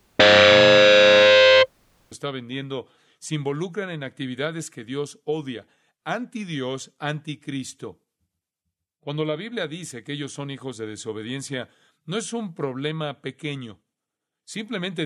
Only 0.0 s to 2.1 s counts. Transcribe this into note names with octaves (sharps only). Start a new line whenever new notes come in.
C5 D#5